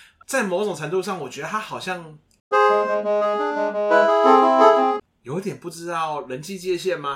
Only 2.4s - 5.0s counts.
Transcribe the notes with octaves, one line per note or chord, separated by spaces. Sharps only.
G#4 C5
G#3
G#3
G#3
G#4
D4
G#3
G#3
E4 B4
G#4
C4 A4
E4
G#4 A4
C4